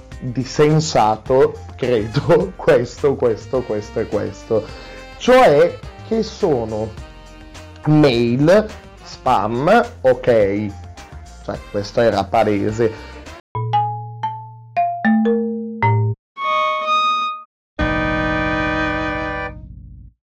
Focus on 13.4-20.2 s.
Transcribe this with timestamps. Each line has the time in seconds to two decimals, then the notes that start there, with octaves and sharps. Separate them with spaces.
13.55 A#2
13.73 G#5
14.23 A5
14.77 F5
15.05 A3
15.25 A#4
15.83 A2
16.38 D#5 C#6
16.87 D#6
17.79 F1 A#1 G#2 D#4 B4 D5 G5